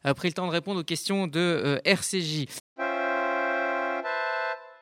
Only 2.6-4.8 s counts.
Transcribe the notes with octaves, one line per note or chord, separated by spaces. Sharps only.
C#4 F4 C5 E5 G5
B4 C5 E5 A5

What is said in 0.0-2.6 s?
pris le temps de répondre aux questions de RCJ.